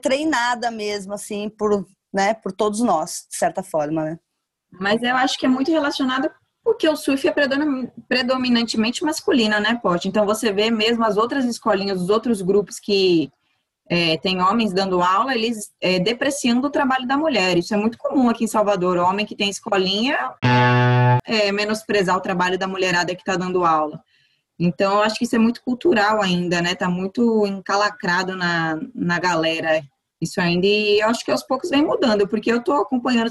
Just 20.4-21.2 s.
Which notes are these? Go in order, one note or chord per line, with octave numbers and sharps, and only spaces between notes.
B2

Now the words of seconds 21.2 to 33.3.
é, menosprezar o trabalho da mulherada que está dando aula. Então, eu acho que isso é muito cultural ainda, né? Tá muito encalacrado na, na galera isso ainda. E eu acho que aos poucos vem mudando, porque eu estou acompanhando